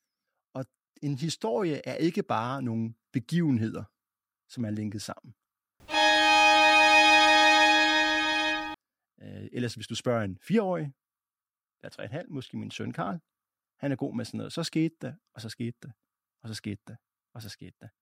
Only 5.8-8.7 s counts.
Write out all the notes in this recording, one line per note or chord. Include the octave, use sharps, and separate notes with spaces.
D#4 G#5